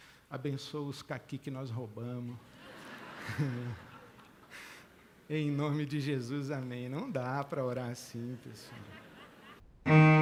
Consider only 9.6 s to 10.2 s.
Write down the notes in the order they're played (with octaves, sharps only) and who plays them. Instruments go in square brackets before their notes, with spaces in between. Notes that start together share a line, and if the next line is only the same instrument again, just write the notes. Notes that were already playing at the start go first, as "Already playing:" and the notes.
[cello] D#3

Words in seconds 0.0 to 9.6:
abençoa os caqui que nós roubamos. em nome de Jesus, amém. Não dá para orar assim, pessoal.